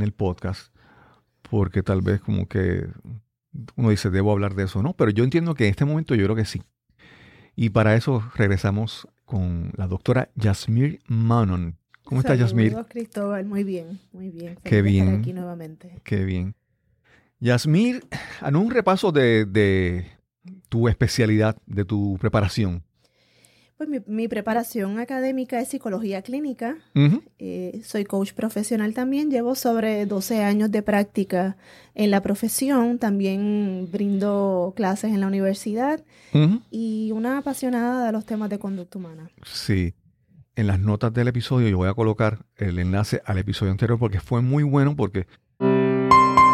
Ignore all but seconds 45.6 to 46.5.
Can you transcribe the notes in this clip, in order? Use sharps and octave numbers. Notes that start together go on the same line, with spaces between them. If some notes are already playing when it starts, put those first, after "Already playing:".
Already playing: C3 G3
C6
C6